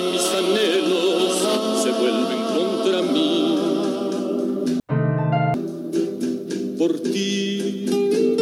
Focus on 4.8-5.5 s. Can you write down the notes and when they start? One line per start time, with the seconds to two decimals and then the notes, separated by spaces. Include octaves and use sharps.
4.89 C3 D#3 A3 C4
5.18 A5
5.32 F5